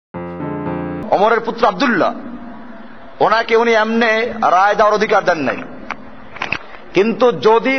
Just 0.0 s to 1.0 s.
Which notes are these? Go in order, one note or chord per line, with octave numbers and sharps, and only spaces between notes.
F2
D3 G#3
F2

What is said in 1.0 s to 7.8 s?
অমরের পুত্র আবদুল্লাহ। ওনাকে উনি এমনে রায় দেওয়ার অধিকার দেন নাই। কিন্তু যদি